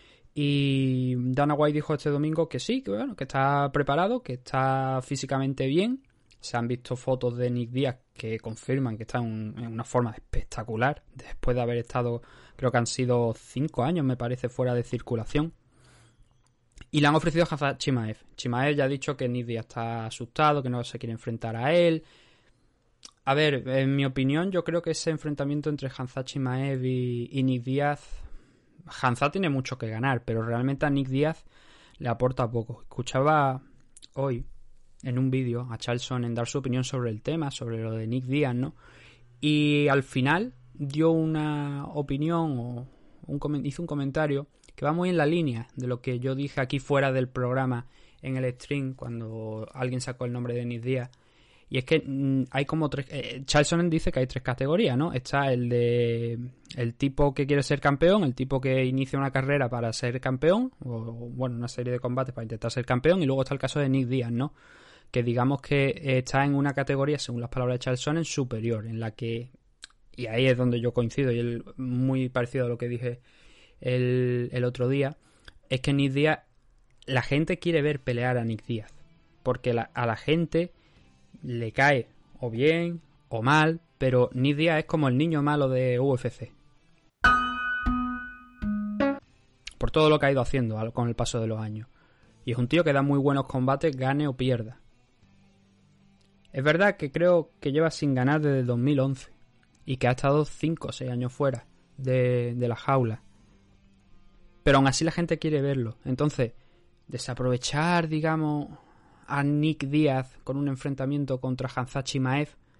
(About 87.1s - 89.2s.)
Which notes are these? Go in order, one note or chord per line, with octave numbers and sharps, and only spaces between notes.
B3 D#6 F#6
B3
G#3
C#4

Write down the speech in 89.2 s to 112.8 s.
Por todo lo que ha ido haciendo con el paso de los años. Y es un tío que da muy buenos combates, gane o pierda. Es verdad que creo que lleva sin ganar desde 2011 y que ha estado 5 o 6 años fuera de, de la jaula. Pero aún así la gente quiere verlo. Entonces, desaprovechar, digamos, a Nick Díaz con un enfrentamiento contra Hanzachi Maev